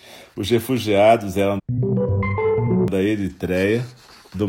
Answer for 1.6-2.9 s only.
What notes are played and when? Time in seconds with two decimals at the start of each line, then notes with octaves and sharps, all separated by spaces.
1.69 B2
1.83 G3
1.97 B4
2.09 G2
2.23 C6
2.38 A4
2.58 A#2
2.70 F#3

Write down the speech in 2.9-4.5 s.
da Eritreia, do